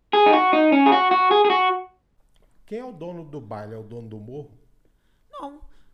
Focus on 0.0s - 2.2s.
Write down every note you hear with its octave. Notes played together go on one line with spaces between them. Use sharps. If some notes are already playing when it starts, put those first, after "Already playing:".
G#4
D#4
F#4
D#4
C#4
G#4
F#4
F#4
G#4
G#4
F#4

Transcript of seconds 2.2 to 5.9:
Quem é o dono do baile? É o dono do morro? Não.